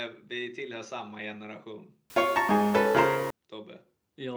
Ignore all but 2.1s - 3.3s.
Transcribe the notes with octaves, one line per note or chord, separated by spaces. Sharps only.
F4 C#5 C#6
A5 A#5 C#6
G#2 G#4
C#4 A4 B4
C#3 F4 A#4 C5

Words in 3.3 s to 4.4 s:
Tobbe. Ja.